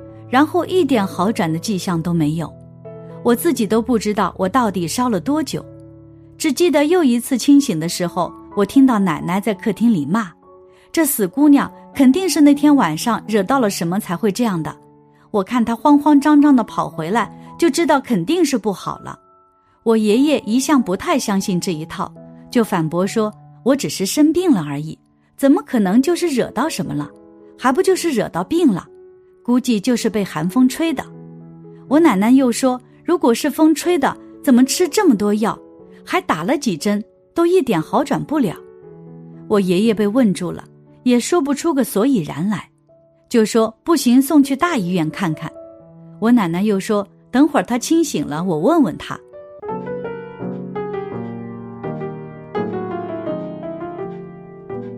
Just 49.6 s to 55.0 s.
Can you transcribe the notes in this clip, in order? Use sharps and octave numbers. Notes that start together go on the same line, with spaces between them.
G#4
C#3 F#3 B3 A4
B4
A#4
C#3 F#3 B3
G#4
G4
A#2 F#3 A#3
D#3 G3 A#3 G4
G4
A2 F#3 A#3 G#4
F#4
F4
E4
D3 F3 G#3 C4 D#4
E4
F4
D3 F3 A3 G4
A#2 G3 B3 G4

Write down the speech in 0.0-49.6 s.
然后一点好转的迹象都没有。我自己都不知道我到底烧了多久，只记得又一次清醒的时候，我听到奶奶在客厅里骂：“这死姑娘肯定是那天晚上惹到了什么才会这样的。”我看她慌慌张张的跑回来，就知道肯定是不好了。我爷爷一向不太相信这一套，就反驳说：“我只是生病了而已，怎么可能就是惹到什么了？还不就是惹到病了？估计就是被寒风吹的。”我奶奶又说：“如果是风吹的，怎么吃这么多药，还打了几针，都一点好转不了？”我爷爷被问住了，也说不出个所以然来，就说：“不行，送去大医院看看。”我奶奶又说：“等会儿他清醒了，我问问他。”